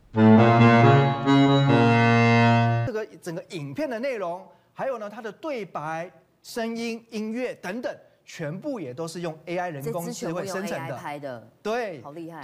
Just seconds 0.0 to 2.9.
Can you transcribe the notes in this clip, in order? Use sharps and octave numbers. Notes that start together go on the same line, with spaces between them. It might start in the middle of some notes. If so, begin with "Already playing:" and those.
A2
A#2
A#2
C#3
C#3
C#3
A#2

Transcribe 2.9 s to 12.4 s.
这个整个影片的内容，还有呢，它的对白、声音、音乐等等。全部也都是用 AI 人工智慧生成的，拍的，对，好厉害。